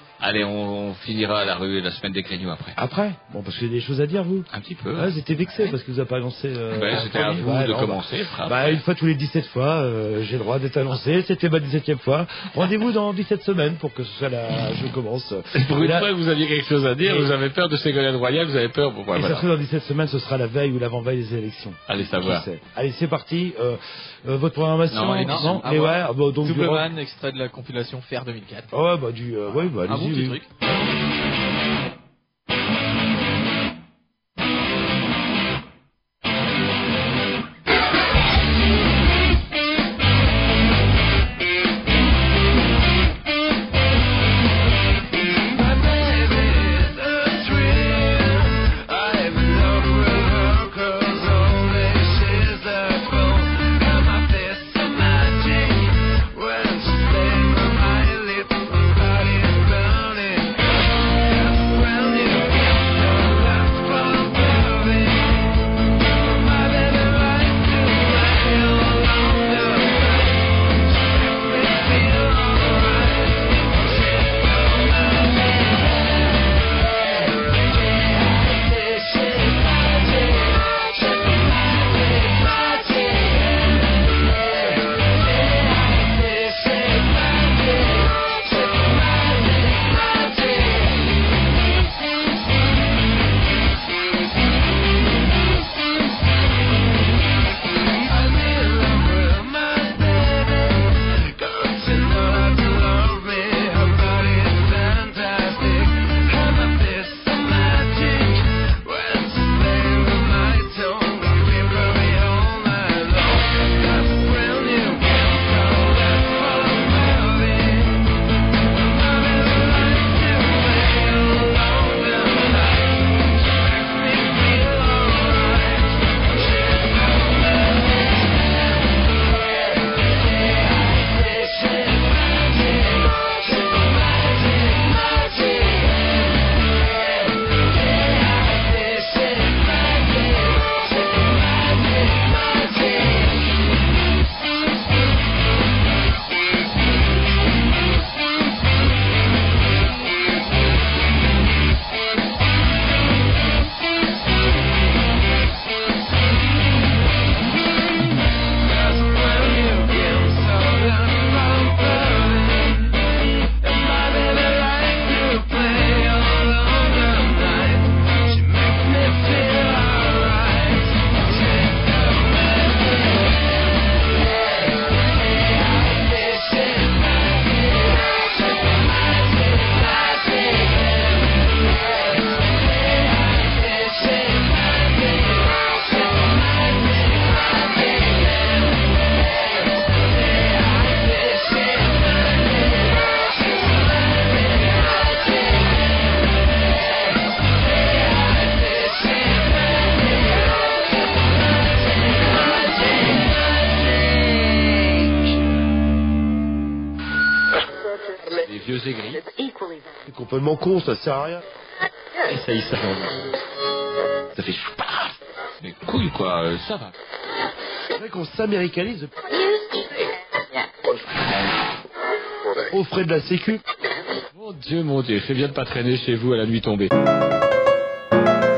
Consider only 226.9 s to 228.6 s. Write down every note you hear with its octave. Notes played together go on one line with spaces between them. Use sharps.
C#3 E3 G#3 C#5
E5
C#5
E5
C#5
C5
C#5
A#2 F3 G#3 C#5
E5
C5